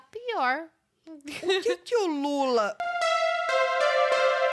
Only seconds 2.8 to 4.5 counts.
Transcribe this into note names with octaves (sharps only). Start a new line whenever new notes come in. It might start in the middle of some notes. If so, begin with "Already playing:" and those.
Already playing: F5
E5
C5
D5
C5